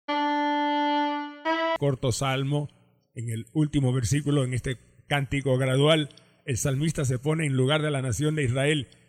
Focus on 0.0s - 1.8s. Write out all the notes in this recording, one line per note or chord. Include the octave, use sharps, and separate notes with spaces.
D4
E4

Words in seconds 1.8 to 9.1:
corto salmo, en el último versículo, en este cántico gradual, el salmista se pone en lugar de la nación de Israel